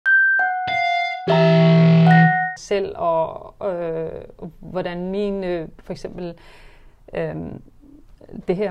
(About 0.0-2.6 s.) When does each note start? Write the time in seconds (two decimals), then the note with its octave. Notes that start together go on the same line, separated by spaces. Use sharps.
0.06 G6
0.39 F#5
0.68 F5
1.28 E3 G4 E5 G5 A#5
2.07 F#5 A#6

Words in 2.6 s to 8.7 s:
selv, og øh, og hvordan min, øh, for eksempel, øh, det her